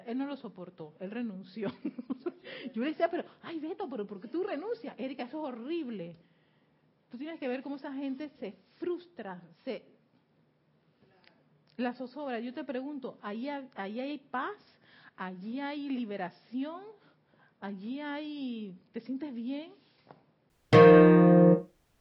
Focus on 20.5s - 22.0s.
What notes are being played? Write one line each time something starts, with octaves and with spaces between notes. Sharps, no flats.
D#3 F3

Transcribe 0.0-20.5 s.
Él no lo soportó, él renunció. Yo le decía, pero, ay Beto, pero ¿por qué tú renuncias? Erika, eso es horrible. Tú tienes que ver cómo esa gente se frustra, se... La zozobra. Yo te pregunto, ¿ahí, ahí hay paz? Allí hay liberación, allí hay, ¿te sientes bien?